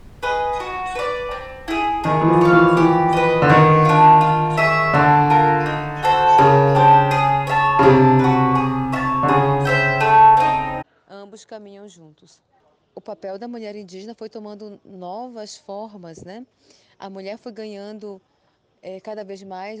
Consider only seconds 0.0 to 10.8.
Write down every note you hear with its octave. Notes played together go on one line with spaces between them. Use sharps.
G#4 B4 D#5
F#4
B4 D5
C4
E4 G#4
D#3 G#4
E3
F3
C#5 F5
E3
E3 G4
B4 D#5
D3
D#3 B3
D4 F4
F4
G#4 C#5 E5
D3 D4
F4 A#4
D#4
F#4 A4 C5
C#3 A#3
D4 G4 C5
G#4
C#5 E5 A5
C#3
C3 D4
F#4 B4
G#4
C#5 E5 A5
D3
C#3 G#4
C5 E5 G5
A3
C4 D#4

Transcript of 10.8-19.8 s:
Ambos caminham juntos. O papel da mulher indígena foi tomando novas formas, né? A mulher foi ganhando é, cada vez mais